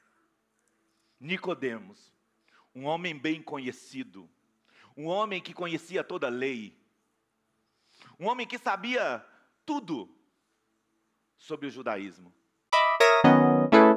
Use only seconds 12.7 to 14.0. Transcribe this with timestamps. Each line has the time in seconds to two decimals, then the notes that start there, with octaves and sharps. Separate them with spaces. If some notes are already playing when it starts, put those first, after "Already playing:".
12.72 D#5 E5 B5 D6
13.00 A#4 C#5 E5 D#6 A#6
13.24 D#3 F#3 B3 C#4 D#5
13.72 A3 C#4 E4 G#4 A4 B4